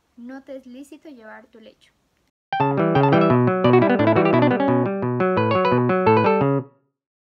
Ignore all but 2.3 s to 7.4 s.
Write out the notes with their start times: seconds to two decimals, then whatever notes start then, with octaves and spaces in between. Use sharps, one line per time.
2.53 G5
2.60 C#3 A5
2.77 E3 G3
2.95 C#3 G5
3.03 A5
3.12 E3 G3 G5
3.21 E5
3.30 B2
3.47 F#3
3.64 B2 D5
3.73 F#4
3.81 G3 E4
3.90 B3
3.99 A2 D4
4.07 E4
4.16 E3 G3 F#4
4.25 G4
4.33 B2 E4
4.42 D4
4.51 G3 B3
4.60 C#4
4.68 B2
4.86 G3
5.02 B2
5.20 F#3
5.37 A2 B4
5.51 F#3 C#5
5.65 B4
5.72 B2
5.89 F#3
6.06 A2 A4
6.17 B4
6.24 G3 A4
6.41 C#3